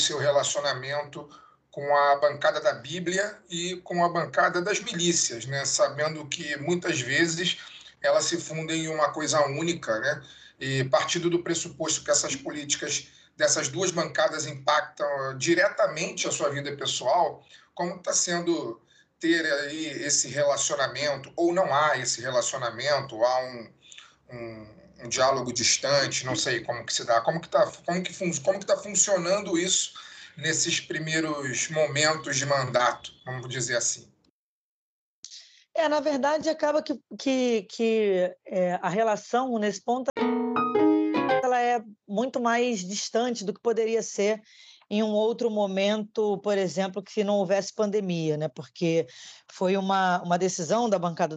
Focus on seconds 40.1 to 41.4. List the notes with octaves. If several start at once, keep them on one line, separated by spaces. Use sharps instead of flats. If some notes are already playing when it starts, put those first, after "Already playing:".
B3 A4 A#4
D#6
D#4 G#4
C#4 F4 B4
G#4 C5 G5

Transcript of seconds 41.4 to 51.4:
ela é muito mais distante do que poderia ser em um outro momento, por exemplo, que não houvesse pandemia, né? porque foi uma, uma decisão da bancada